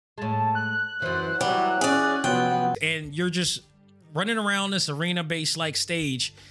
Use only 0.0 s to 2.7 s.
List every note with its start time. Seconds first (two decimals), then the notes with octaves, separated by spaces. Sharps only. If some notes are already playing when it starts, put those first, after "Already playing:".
0.18 A2 G#3 A5
0.55 F#6
1.02 F#2 E3 C5
1.41 E3 F#3 G3
1.81 C#4 G#4 D5
2.24 C3 F3 F#3 B3 G5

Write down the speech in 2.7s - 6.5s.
And you're just running around this arena-based like stage